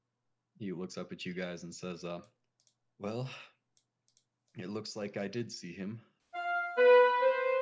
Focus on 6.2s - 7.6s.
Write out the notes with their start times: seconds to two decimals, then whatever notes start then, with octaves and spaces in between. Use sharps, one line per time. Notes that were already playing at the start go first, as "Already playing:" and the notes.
6.34 F5
6.78 B4
7.20 C5